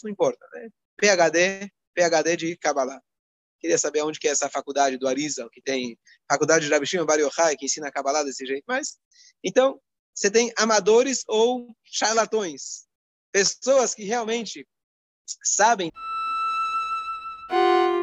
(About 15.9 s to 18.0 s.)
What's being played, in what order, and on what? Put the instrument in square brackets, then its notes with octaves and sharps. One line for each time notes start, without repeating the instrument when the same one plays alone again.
[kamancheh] E6
[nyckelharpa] F4 G4 [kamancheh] F#5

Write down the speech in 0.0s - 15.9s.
não importa, né? PhD, PhD de Kabbalah. Queria saber onde que é essa faculdade do Arizal, que tem faculdade de Rabi Shimon Bar Yochai, que ensina Kabbalah desse jeito. Mas, então, você tem amadores ou charlatões. Pessoas que realmente sabem